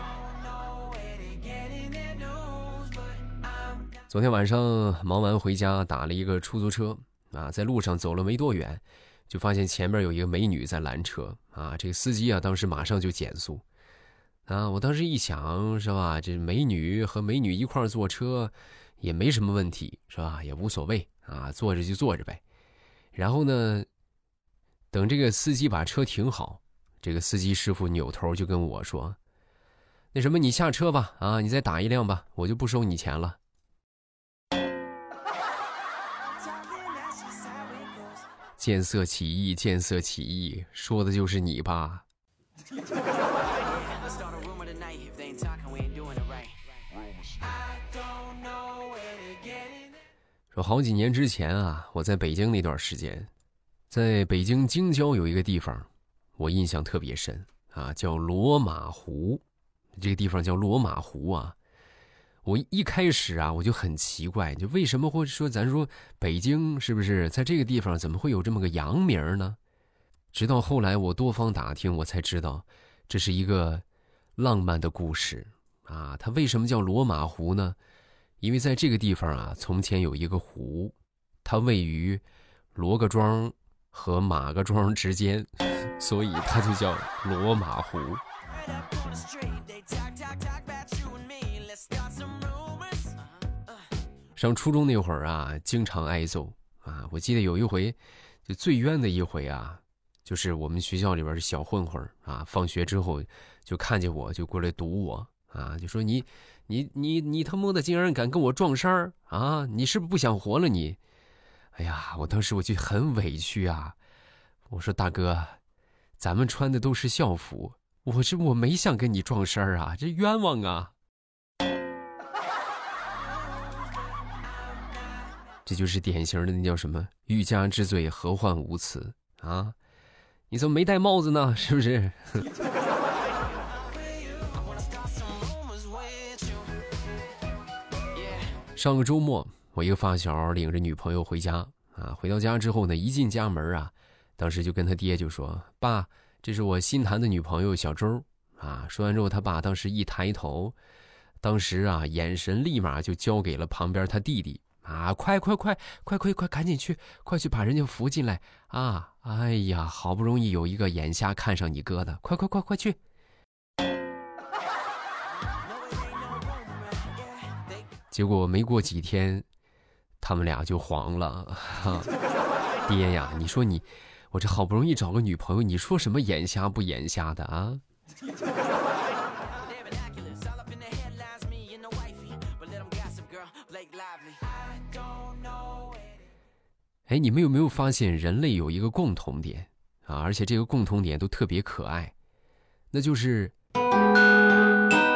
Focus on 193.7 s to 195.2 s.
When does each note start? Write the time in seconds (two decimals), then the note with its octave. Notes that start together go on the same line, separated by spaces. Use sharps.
193.75 B3
193.91 G#3 G4
194.15 F#6
194.50 G4
194.91 B3 D#4 G4 E7